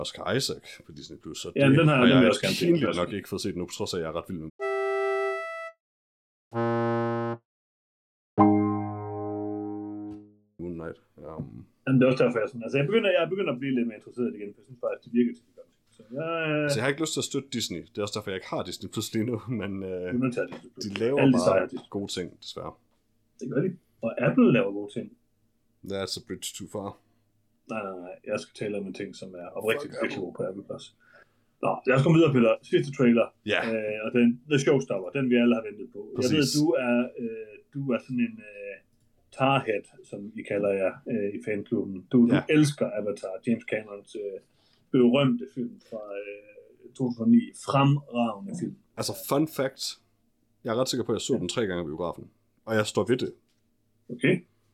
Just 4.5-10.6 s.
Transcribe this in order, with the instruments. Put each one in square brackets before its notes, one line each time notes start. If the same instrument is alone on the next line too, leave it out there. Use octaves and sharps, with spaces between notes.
[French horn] G4 [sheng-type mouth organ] E5
[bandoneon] A#2
[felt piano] G#2 D#4 G5 C6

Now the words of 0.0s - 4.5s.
Oscar Isaac på Disney+. Plus, Så Ja, den har jeg har jeg også gerne set. pinligt nok ikke fået set nu, på trods af, at jeg er ret vild med